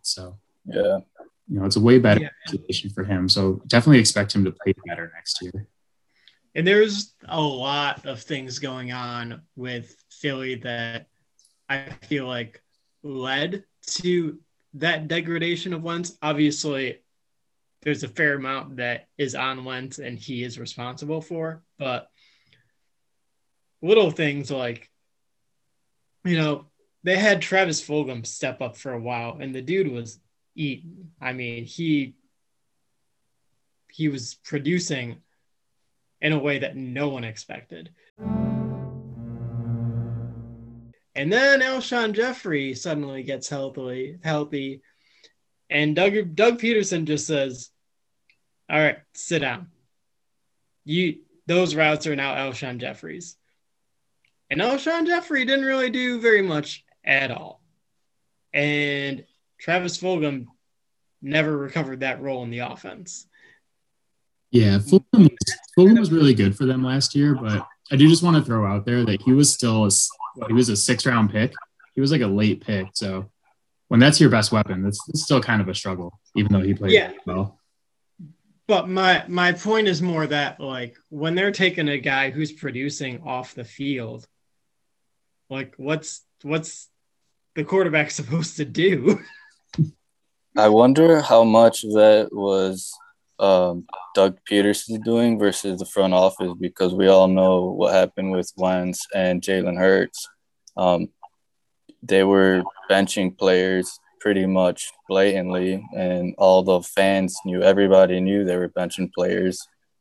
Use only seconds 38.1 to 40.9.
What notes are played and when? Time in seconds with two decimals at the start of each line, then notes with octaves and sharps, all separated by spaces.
38.20 F#1 F2 C3 G3 A3
39.09 B1 A#2